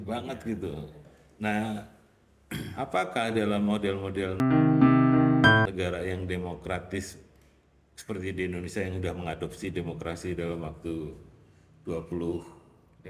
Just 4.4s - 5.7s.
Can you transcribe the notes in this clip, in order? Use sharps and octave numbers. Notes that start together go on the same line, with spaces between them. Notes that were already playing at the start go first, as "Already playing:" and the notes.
Already playing: C3
D#3
C3
D#3
A2 G6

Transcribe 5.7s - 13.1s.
negara yang demokratis seperti di Indonesia yang sudah mengadopsi demokrasi dalam waktu 20